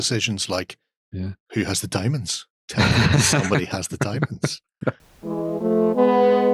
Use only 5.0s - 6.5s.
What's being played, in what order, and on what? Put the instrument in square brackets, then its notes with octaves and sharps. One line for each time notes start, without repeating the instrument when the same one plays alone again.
[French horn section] E3 G#3
F3 A3
G#3 B3